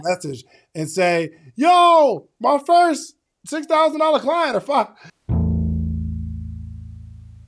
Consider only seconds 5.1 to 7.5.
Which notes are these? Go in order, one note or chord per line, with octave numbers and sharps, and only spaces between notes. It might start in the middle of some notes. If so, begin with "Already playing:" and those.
A1 E2 A2